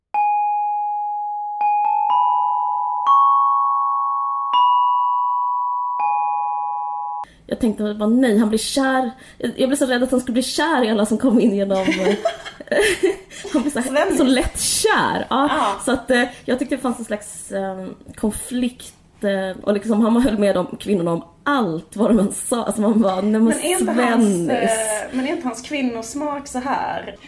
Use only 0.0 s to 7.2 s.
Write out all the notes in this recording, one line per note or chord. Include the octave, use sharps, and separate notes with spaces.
G#5
G#5
A5
B5
C#6
B5
G#5